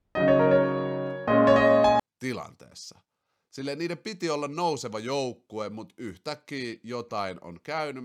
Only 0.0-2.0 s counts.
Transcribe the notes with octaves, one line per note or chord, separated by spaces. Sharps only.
C#3 F#3 D#4 D#5
C#5
A#4
C#5
A#2 G#3 C#4 D#5
C#5
D#5
G#5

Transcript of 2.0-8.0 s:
tilanteessa. Sille niiden piti olla nouseva joukkue, mutta yhtäkkiä jotain on käynyt.